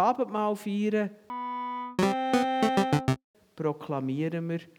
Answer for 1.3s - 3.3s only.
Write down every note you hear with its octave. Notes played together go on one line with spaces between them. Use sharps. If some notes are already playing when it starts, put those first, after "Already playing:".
Already playing: B3
F#3
G3 C4
B3
A3
G3
D3
C3